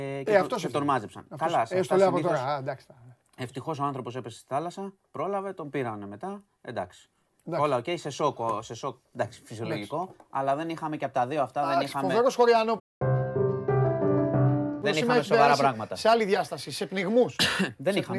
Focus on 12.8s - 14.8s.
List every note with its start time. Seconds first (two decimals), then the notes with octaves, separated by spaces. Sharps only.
13.01 C2 C5
13.35 C3 G3
13.68 C2 G4
13.84 E4
14.01 C3 G3 D4
14.17 E4
14.33 C2 D4